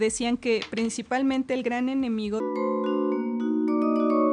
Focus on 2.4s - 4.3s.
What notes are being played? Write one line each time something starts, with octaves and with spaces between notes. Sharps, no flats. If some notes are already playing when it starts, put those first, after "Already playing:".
Already playing: A3 D4 F#4 B4 B5
A3 C5 C6
D4 F#4
A#3
D#4 F#4
A#3 D5 D6
D#5 D#6
D#4 F#4 D5 D6
C#5 C#6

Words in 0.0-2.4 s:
decían que principalmente el gran enemigo